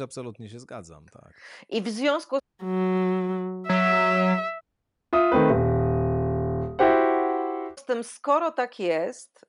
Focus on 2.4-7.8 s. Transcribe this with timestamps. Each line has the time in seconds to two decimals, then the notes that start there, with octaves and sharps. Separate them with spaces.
2.64 F#3
3.69 F#3 E5
5.13 F4 E5 D#6
5.32 D#3 A3 C4 B4
5.50 D#1
6.79 E4 F#4 G4 C5 F#5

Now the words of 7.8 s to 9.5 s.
z tym, skoro tak jest,